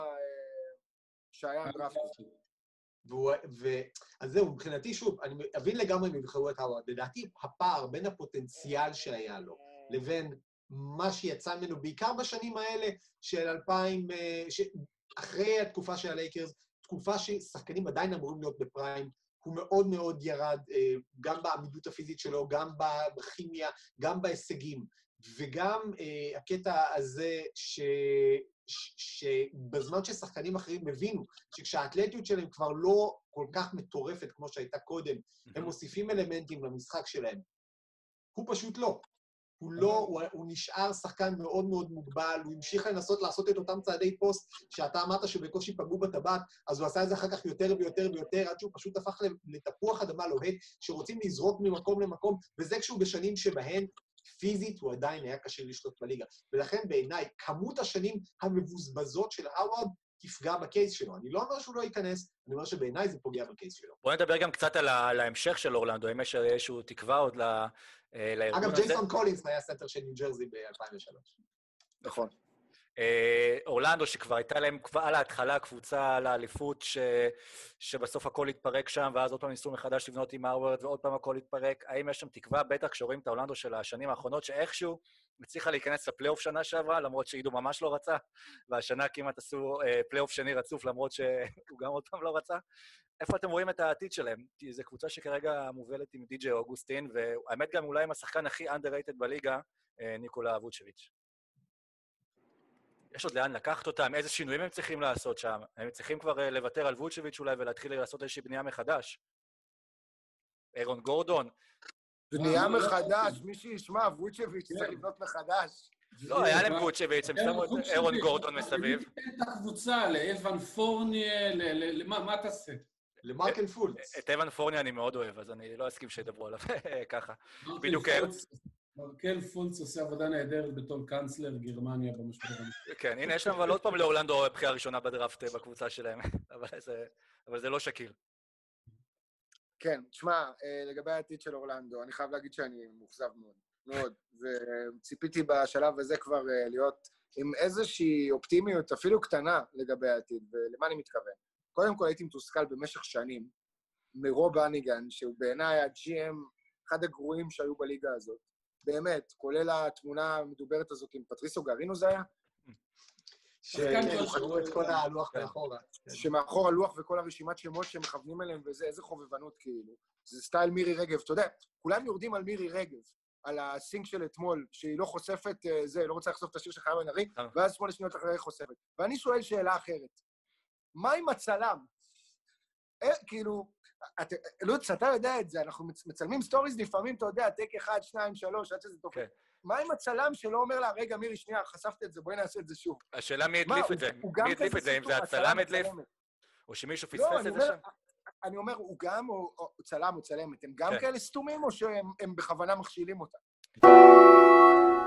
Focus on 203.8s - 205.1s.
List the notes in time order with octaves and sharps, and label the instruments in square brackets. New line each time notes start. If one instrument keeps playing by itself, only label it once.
[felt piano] B3 B4 D5 [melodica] C#4 E5 [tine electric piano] F4 [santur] F#4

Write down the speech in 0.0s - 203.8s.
אה, שהיה undrafted. והוא, ו... אז זהו, מבחינתי, שוב, אני אבין לגמרי אם יבחרו את האווארד. לדעתי, הפער בין הפוטנציאל שהיה לו לבין מה שיצא ממנו, בעיקר בשנים האלה של 2000, אה, ש... אחרי התקופה של הלייקרס, תקופה ששחקנים עדיין אמורים להיות בפריים, הוא מאוד מאוד ירד, אה, גם בעמידות הפיזית שלו, גם בכימיה, גם בהישגים. וגם אה, הקטע הזה ש... ש- שבזמן ששחקנים אחרים הבינו שכשהאתלטיות שלהם כבר לא כל כך מטורפת כמו שהייתה קודם, הם מוסיפים אלמנטים למשחק שלהם. הוא פשוט לא. הוא לא, הוא, הוא נשאר שחקן מאוד מאוד מוגבל, הוא המשיך לנסות לעשות את אותם צעדי פוסט שאתה אמרת שבקושי פגעו בטבעת, אז הוא עשה את זה אחר כך יותר ויותר ויותר, עד שהוא פשוט הפך לתפוח אדמה לוהט, שרוצים לזרוק ממקום למקום, וזה כשהוא בשנים שבהן פיזית הוא עדיין היה קשה לשלוט בליגה. ולכן בעיניי, כמות השנים המבוזבזות של האווארד תפגע ב case שלו. אני לא אומר שהוא לא ייכנס, אני אומר שבעיניי זה פוגע ב case שלו. בואו נדבר גם קצת על, ה- על ההמשך של אורלנדו, אם יש איזושהי תקווה עוד ל, אה, לארגון אגב, הזה. ג'ייסון קולינס היה סנטר של ניו ג'רזי ב-2003. נכון. אה, אורלנדו, שכבר הייתה להם כבר על ההתחלה קבוצה לאליפות, ש... שבסוף הכל התפרק שם, ואז עוד פעם ניסו מחדש לבנות עם האווארד, ועוד פעם הכל התפרק. האם יש שם תקווה, בטח כשרואים את האורלנדו של השנים האחרונות, שאיכשהו הצליחה להיכנס לפלייאוף שנה שעברה, למרות שעידו ממש לא רצה, והשנה כמעט עשו אה, פלייאוף שני רצוף, למרות שהוא גם עוד פעם לא רצה. איפה אתם רואים את העתיד שלהם? כי זו קבוצה שכרגע מובלת עם די.ג'יי אוגוסטין, והאמת גם אולי עם השחקן הכי underrated בליגה, אה, ניקולה ווצ'ביץ'. יש עוד לאן לקחת אותם, איזה שינויים הם צריכים לעשות שם. הם צריכים כבר אה, לוותר על ווצ'ביץ' אולי ולהתחיל לעשות איזושהי בנייה מחדש. אירון גורדון, בנייה לא, לא, מחדש. מי שישמע, ווצ'ביץ' צריך כן. לבנות מחדש. לא, היה להם ווצ'ביץ', הם שמו את אירון גורדון מסביב. את הקבוצה לאבן פורניה, למה מה תעשה? למרקל פולץ. את אבן פורניה אני מאוד אוהב, אז אני לא אסכים שידברו עליו ככה. בדיוק, מרקל פולץ עושה עבודה נהדרת בתור קאנצלר גרמניה במשבר המשפטי. כן, הנה, יש שם אבל עוד פעם לאורלנדו בחירה ראשונה בדראפט אה, בקבוצה שלהם, אבל זה- אבל זה לא שקיל. כן, תשמע, אה, לגבי העתיד של אורלנדו, אני חייב להגיד שאני מאוכזב מאוד, מאוד, וציפיתי בשלב הזה כבר אה, להיות עם איזושהי אופטימיות, אפילו קטנה, לגבי העתיד, ולמה אני מתכוון? קודם כל הייתי מתוסכל במשך שנים מרוב אניגן, שהוא בעיניי ה-GM, אחד הגרועים שהיו בליגה הזאת, באמת, כולל התמונה המדוברת הזאת עם פטריסו גרינו זה היה, טוב. שראו את כל הלוח מאחורה. שמאחור הלוח וכל הרשימת שמות שהם מכוונים אליהם, וזה, איזה חובבנות כאילו. זה סטייל מירי רגב. אתה יודע, כולם יורדים על מירי רגב, על הסינק של אתמול, שהיא לא חושפת אה, זה, לא רוצה לחשוף את השיר של חיים בן ארי, אה. ואז שמונה שניות אחרי חושפת. ואני שואל שאלה אחרת, מה עם הצלם? אה, כאילו, את- לוץ, אתה יודע את זה, אנחנו מצ- מצלמים סטוריז לפעמים, אתה יודע, טייק אחד, שניים, שלוש, עד שזה תופס. כן. מה עם הצלם שלא אומר לה, רגע, מירי, שנייה, חשפת את זה, בואי נעשה את זה שוב. השאלה מי הדליף את זה? מי הדליף את זה? אם זה הצלם הדליף? או שמישהו לא, פספס את זה אומר, שם? אני אומר, הוא גם או, או צלם או צלמת, הם גם כן. כאלה סתומים או שהם הם בכוונה מכשילים אותם?